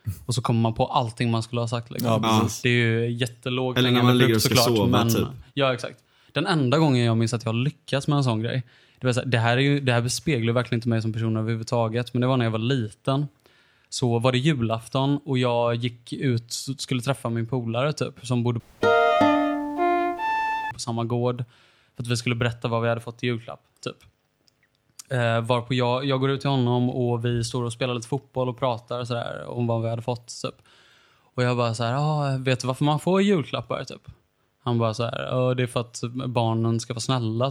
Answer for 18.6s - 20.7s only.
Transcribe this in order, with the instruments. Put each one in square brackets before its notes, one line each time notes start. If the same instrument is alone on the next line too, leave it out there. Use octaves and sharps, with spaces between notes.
[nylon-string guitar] A#4 [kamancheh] D#5 F5
[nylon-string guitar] D4
[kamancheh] F4
A5